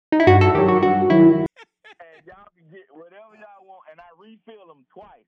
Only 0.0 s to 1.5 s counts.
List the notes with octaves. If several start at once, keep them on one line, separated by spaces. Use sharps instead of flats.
D#4
E4
G2 F#4
A4
D#3 F#3 G4
F#4
G2 F#4
D#3 F#3 E4